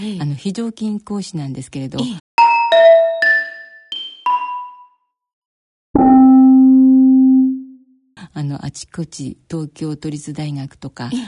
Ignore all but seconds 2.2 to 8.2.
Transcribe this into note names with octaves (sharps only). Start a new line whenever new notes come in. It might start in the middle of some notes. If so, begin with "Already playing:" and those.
A#5
E5
A6
G7
B5
C4 C#4